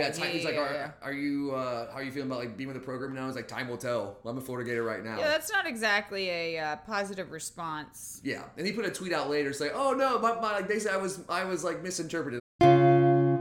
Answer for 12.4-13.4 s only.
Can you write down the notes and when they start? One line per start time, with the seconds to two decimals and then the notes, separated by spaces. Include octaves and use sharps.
12.61 C#3 F4